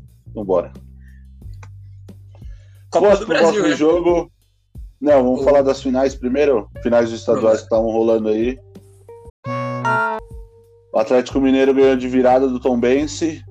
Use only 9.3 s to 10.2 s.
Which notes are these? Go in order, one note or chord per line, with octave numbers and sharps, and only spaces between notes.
B2 C#5
A3 A#5 F6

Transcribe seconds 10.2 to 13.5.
O Atlético Mineiro ganhou de virada do Tom Bense.